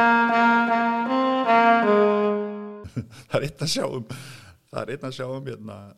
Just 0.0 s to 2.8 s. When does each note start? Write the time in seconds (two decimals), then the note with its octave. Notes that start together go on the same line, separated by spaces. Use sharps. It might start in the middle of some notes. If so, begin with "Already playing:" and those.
Already playing: A#3
0.31 A#3
0.70 A#3
1.08 C4
1.46 A#3
1.85 G#3